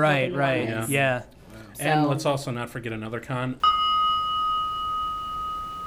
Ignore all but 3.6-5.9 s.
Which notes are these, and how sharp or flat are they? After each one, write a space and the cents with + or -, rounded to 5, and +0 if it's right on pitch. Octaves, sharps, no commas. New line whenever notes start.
D#6 +15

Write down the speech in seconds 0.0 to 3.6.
Right, right. normal is. Yeah. And So- let's also not forget another con.